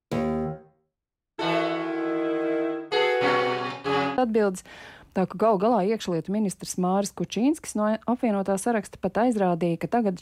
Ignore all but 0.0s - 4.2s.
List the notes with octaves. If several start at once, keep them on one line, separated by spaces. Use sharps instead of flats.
D#2
D#3 E3 E4 F#4 A4
F#4 G#4 A4 B4
B2 G3 C#4
F2 C#3 G#4